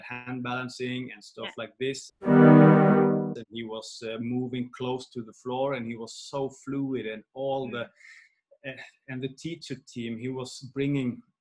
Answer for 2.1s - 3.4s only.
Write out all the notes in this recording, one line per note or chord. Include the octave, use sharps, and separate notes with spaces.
D#3 G3 B3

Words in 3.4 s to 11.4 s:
and he was uh, moving close to the floor and he was so fluid and all the uh, and the teacher team he was bringing